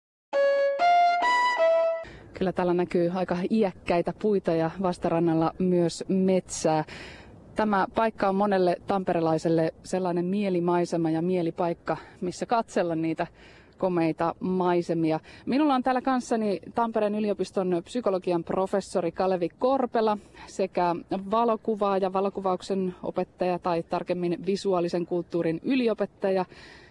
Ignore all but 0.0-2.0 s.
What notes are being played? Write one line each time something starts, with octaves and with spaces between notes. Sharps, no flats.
C#5
F5
B5
E5